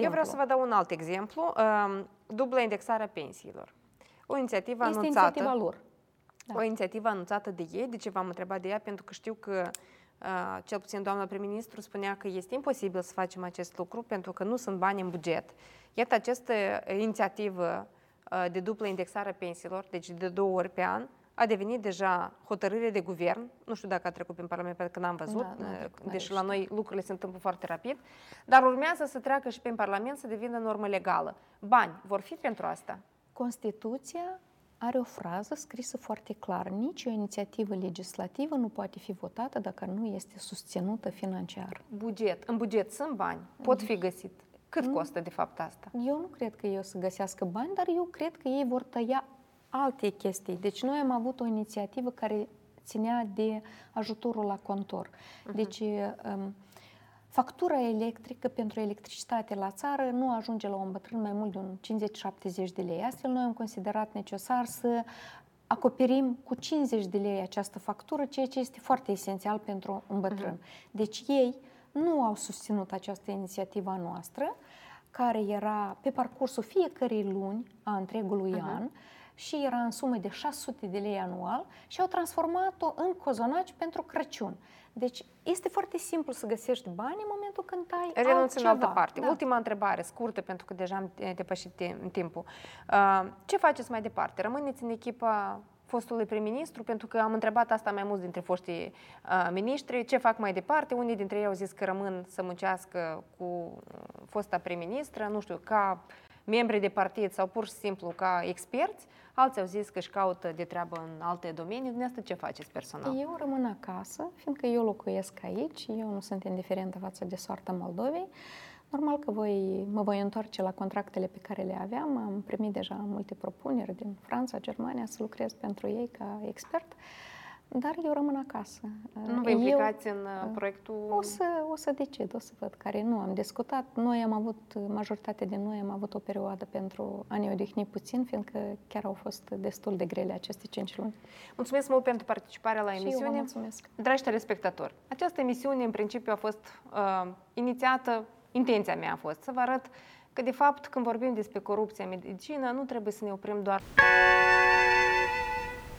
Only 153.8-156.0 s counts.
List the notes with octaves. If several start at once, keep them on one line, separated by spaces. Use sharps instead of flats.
F#4 B4 C#5 A5 A6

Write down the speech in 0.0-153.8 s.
Eu vreau să vă dau un alt exemplu. Uh, dublă indexarea pensiilor. O inițiativă este anunțată. inițiativa lor. Da. O inițiativă anunțată de ei, de ce v-am întrebat de ea, pentru că știu că uh, cel puțin doamna prim-ministru spunea că este imposibil să facem acest lucru pentru că nu sunt bani în buget. Iată această inițiativă uh, de dublă indexare a pensiilor, deci de două ori pe an, a devenit deja hotărâre de guvern. Nu știu dacă a trecut prin Parlament, pentru că n-am văzut, da, da, deși la noi lucrurile se întâmplă foarte rapid, dar urmează să treacă și prin Parlament să devină normă legală. Bani vor fi pentru asta? Constituția are o frază scrisă foarte clar. Nici o inițiativă legislativă nu poate fi votată dacă nu este susținută financiar. Buget. În buget sunt bani. Pot fi găsit. Cât costă de fapt asta? Eu nu cred că ei o să găsească bani, dar eu cred că ei vor tăia alte chestii. Deci noi am avut o inițiativă care ținea de ajutorul la contor. Uh-huh. Deci um, Factura electrică pentru electricitate la țară nu ajunge la un bătrân mai mult de un 50-70 de lei. Astfel, noi am considerat necesar să acoperim cu 50 de lei această factură, ceea ce este foarte esențial pentru un bătrân. Uh-huh. Deci ei nu au susținut această inițiativă a noastră, care era pe parcursul fiecărei luni a întregului uh-huh. an, și era în sumă de 600 de lei anual și au transformat-o în cozonaci pentru Crăciun. Deci este foarte simplu să găsești bani în momentul când ai Renunți în altă parte. Da. Ultima întrebare, scurtă, pentru că deja am depășit timpul. Uh, ce faceți mai departe? Rămâneți în echipa fostului prim-ministru, pentru că am întrebat asta mai mulți dintre foștii uh, miniștri, ce fac mai departe. Unii dintre ei au zis că rămân să muncească cu fosta prim-ministră, nu știu, ca membri de partid sau pur și simplu ca experți. Alții au zis că își caută de treabă în alte domenii. Dumneavoastră ce faceți personal? Eu rămân acasă, fiindcă eu locuiesc aici, eu nu sunt indiferentă față de soarta Moldovei. Normal că voi, mă voi întoarce la contractele pe care le aveam. Am primit deja multe propuneri din Franța, Germania să lucrez pentru ei ca expert. Dar eu rămân acasă. Nu vă implicați eu, în uh, proiectul? O să, o să decid, o să văd care nu. Am discutat. Noi am avut, majoritatea din noi am avut o perioadă pentru a ne odihni puțin, fiindcă chiar au fost destul de grele aceste cinci luni. Mulțumesc mult pentru participarea la și emisiune. Eu mulțumesc. Dragi telespectatori, această emisiune în principiu a fost uh, inițiată intenția mea a fost să vă arăt că, de fapt, când vorbim despre corupția în medicină, nu trebuie să ne oprim doar